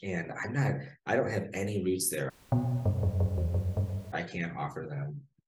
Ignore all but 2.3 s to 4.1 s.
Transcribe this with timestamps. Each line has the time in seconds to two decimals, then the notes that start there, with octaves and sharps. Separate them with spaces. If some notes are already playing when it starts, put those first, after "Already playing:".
2.52 B2
2.86 G2
3.03 F#2
3.20 F#2
3.38 E2
3.54 F#2
3.77 G2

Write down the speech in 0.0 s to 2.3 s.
And I'm not I don't have any roots there.